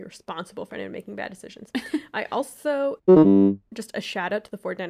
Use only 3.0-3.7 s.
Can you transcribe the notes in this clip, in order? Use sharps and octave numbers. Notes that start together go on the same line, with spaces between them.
F#3
D#3
G2